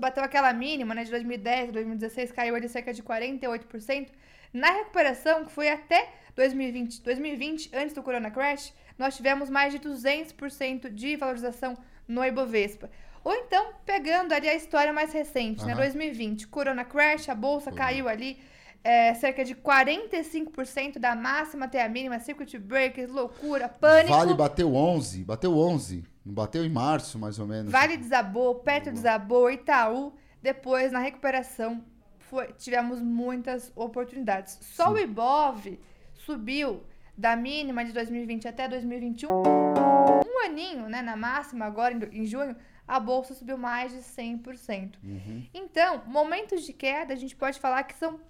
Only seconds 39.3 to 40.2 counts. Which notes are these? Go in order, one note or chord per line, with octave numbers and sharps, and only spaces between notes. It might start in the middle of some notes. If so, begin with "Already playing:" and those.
Already playing: F#3
D3
C#3
D3